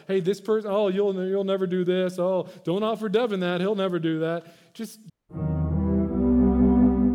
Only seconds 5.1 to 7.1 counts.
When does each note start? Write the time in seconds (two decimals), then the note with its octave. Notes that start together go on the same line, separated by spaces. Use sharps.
5.32 E2 C3 D#3 F#3
5.73 E3 G3
6.13 C2 C3 G3 B3